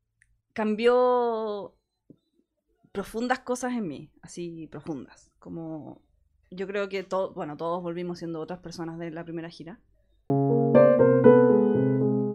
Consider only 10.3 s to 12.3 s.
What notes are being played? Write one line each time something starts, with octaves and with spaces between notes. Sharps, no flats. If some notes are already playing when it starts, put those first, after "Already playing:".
Already playing: C#3
A#3
B3 C5 D5
C3 A#4 C5
B3 A4 B4
G#3
C3
G#3